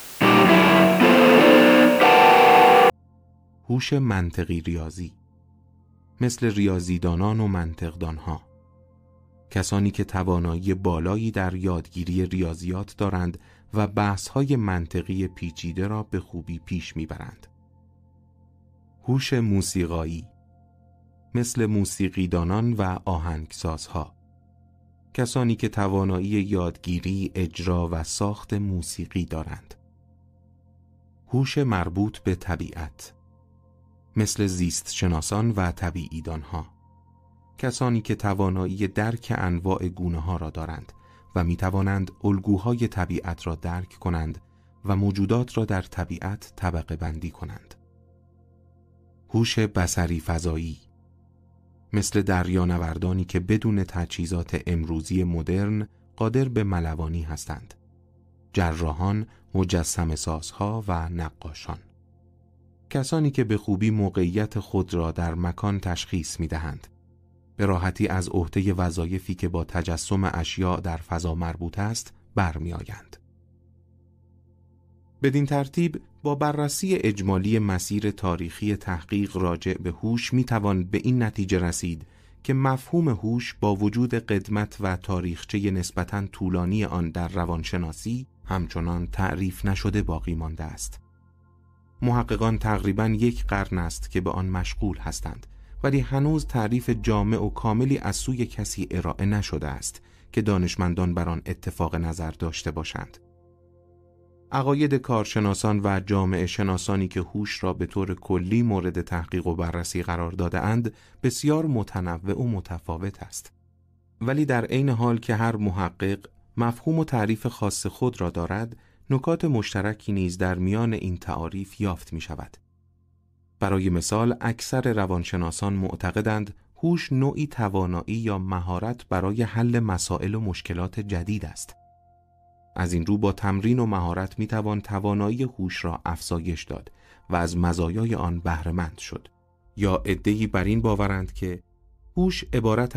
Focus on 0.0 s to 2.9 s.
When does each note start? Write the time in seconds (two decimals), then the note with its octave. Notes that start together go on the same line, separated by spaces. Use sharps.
0.22 A#2 G3 D#4 G4
0.45 F#2 E4
1.01 B3 F4 A4 C5
1.39 B3 D#4 C5 D5
2.01 G4 A#4 B4 F#5 G5 A5